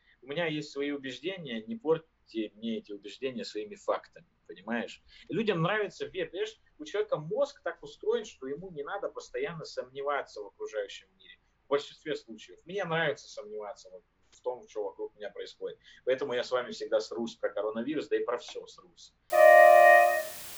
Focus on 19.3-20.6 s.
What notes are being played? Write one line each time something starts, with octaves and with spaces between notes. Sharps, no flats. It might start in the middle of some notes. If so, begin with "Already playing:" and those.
F4 D5 D#5